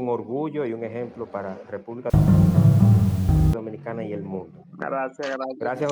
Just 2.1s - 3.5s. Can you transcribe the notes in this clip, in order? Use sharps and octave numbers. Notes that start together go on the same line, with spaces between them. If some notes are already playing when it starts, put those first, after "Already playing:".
D1 C#2 G#2 D#3
G2 D#3 F3 G3
A2 C#3 E3
A2 G3
F#2
B1 F2 D#3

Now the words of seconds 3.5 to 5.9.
Dominicana y el mundo. gracias, gracias. Gracias,